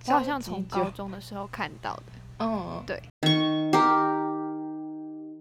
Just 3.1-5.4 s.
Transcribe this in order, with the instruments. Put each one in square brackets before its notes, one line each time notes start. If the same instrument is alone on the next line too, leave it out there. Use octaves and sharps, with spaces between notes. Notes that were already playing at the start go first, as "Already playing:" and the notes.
[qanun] D#3 C#6
G4 A#4